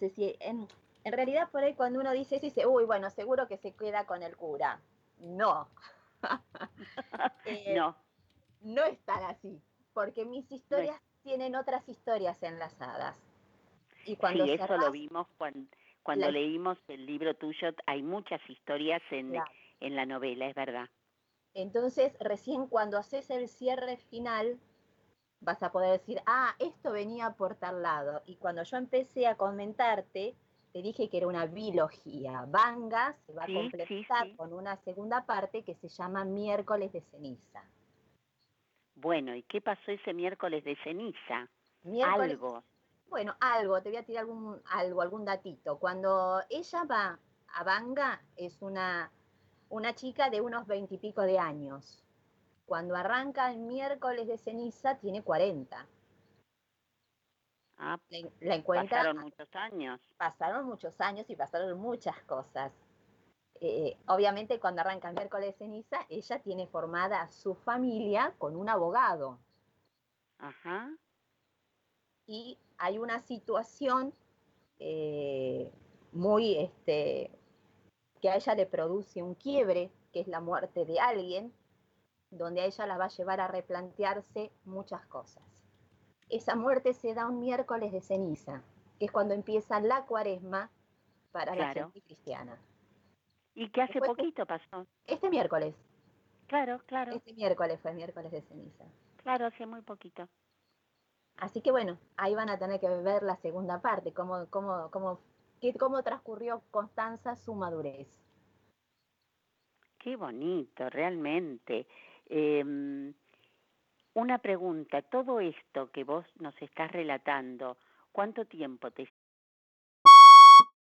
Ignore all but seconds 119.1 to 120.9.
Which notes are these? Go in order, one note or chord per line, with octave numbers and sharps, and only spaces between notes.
C#6